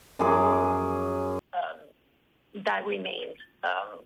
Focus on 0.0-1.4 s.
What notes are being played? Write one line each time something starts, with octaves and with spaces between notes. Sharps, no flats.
F#2 G#4 D6